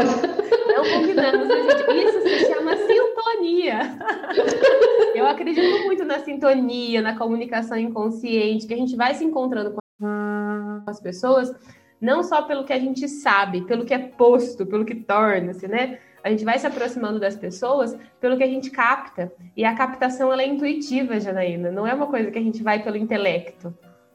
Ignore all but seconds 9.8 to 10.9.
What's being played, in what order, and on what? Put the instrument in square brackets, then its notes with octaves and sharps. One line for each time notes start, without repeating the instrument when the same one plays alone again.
[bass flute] G#3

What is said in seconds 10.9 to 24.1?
as pessoas não só pelo que a gente sabe, pelo que é posto, pelo que torna-se, né? A gente vai se aproximando das pessoas pelo que a gente capta. E a captação ela é intuitiva, Janaína. Não é uma coisa que a gente vai pelo intelecto.